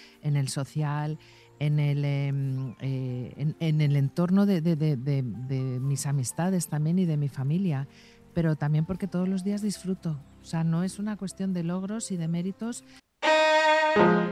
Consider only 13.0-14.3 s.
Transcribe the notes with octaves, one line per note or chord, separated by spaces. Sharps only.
D#4
F3 G#3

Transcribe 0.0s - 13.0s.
en el social, en el, em, eh, en, el entorno de, de, mis amistades también y de mi familia, pero también porque todos los días disfruto. O sea, no es una cuestión de logros y de méritos,